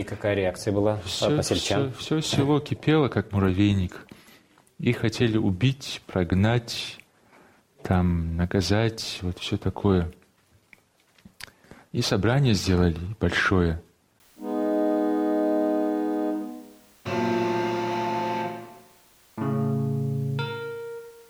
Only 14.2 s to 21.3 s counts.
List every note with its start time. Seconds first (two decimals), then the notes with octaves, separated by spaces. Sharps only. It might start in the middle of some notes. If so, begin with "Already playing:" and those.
14.39 G#3 B3 D#4
17.06 B1 A#2 F3 A3
19.38 A2 C#3
20.39 A#4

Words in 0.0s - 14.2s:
И какая реакция была все, посельчан? Все, все село кипело, как муравейник. И хотели убить, прогнать, там, наказать, вот все такое. И собрание сделали большое.